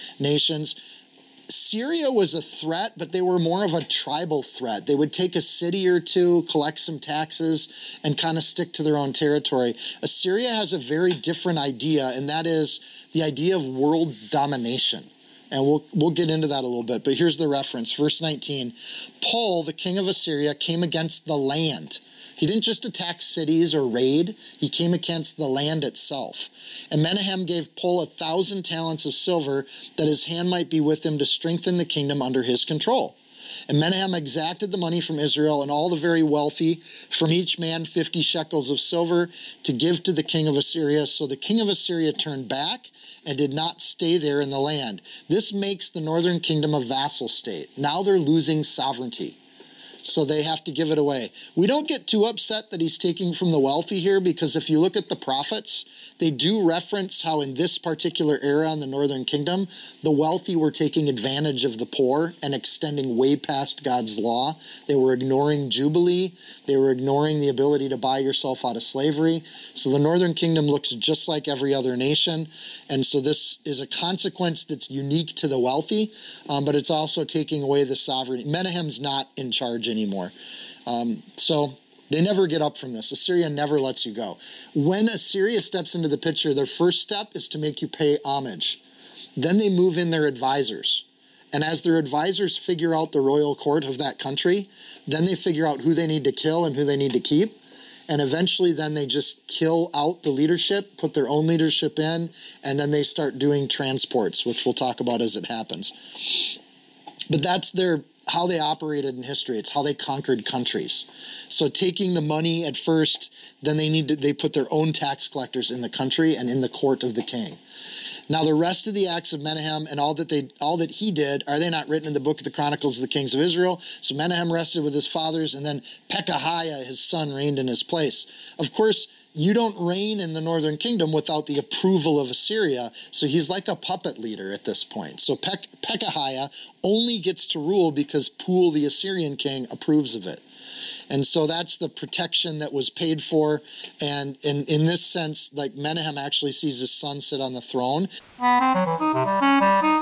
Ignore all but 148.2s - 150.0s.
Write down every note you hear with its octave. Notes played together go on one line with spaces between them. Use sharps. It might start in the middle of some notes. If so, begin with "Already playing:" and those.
B3
C4
F#3
E3
D#4
C3
G3
C#4
G3
D#4